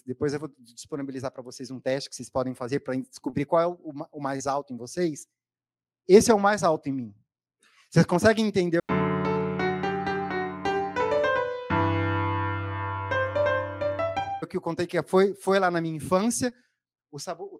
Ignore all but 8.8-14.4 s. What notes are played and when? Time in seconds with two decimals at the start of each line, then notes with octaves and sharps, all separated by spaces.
8.89 F#2 D3 A4
9.25 A4
9.59 F#4
9.83 G4
10.07 G4
10.30 F#4
10.65 G4
10.96 B4
11.00 A4
11.11 D5
11.24 C5
11.36 B4
11.70 G2 E3
13.11 C5
13.35 D5
13.46 C5
13.81 D5
13.99 E5
14.17 G5